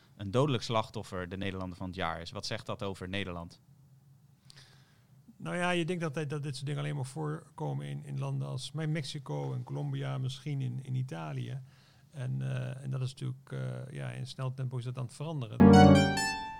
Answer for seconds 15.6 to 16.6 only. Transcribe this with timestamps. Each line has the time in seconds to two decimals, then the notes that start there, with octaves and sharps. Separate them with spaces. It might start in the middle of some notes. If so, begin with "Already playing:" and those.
Already playing: F#2 D3 G3 A#3 C#4
15.73 F#5
15.95 G5
16.17 A5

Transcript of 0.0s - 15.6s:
een dodelijk slachtoffer de Nederlander van het jaar is? Wat zegt dat over Nederland? Nou ja, je denkt dat, dat dit soort dingen alleen maar voorkomen in, in landen als Mexico en Colombia, misschien in, in Italië. En, uh, en dat is natuurlijk, uh, ja, in snel tempo is dat aan het veranderen.